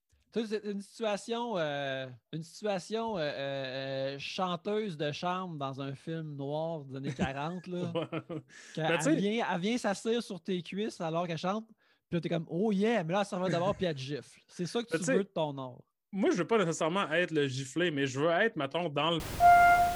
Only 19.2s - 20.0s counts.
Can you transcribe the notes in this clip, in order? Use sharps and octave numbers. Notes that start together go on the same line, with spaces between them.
F5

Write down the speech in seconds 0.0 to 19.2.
Tu sais, c'est une situation, euh, une situation euh, euh, chanteuse de chambre dans un film noir des années 40. Là, Ben, elle, vient, elle vient s'asseoir sur tes cuisses alors qu'elle chante. Puis là, t'es comme, oh yeah, mais là, ça va d'abord, puis elle te gifle. C'est ça que Ben, tu veux de ton art. Moi, je veux pas nécessairement être le giflé, mais je veux être, mettons, dans le